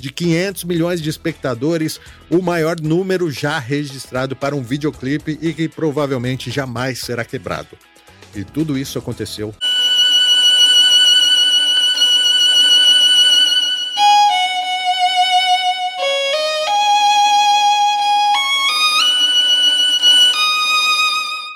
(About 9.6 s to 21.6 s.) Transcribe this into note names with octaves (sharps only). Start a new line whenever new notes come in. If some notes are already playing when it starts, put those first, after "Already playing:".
Already playing: F#6
F#6
G#5
F#5
F#5
C#5
D#5
G#5
G#5
C#6
D#6
F#6
F#6
D#6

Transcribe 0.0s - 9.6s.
de 500 milhões de espectadores, o maior número já registrado para um videoclipe e que provavelmente jamais será quebrado. E tudo isso aconteceu